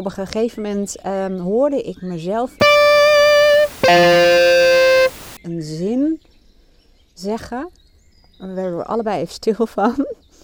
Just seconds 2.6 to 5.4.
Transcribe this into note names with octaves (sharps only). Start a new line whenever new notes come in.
D5
C5 F5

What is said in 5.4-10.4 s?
een zin zeggen. En we werden er allebei even stil van.